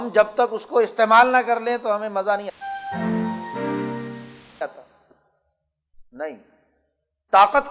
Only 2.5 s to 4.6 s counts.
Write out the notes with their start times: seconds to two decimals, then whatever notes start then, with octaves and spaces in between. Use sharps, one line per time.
2.61 G5
2.91 G2 F3 A3 A#5
3.22 A#5
3.52 C3 G3 A#3 D4 A#5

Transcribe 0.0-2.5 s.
ہم جب تک اس کو استعمال نہ کر لیں تو ہمیں مزہ نہیں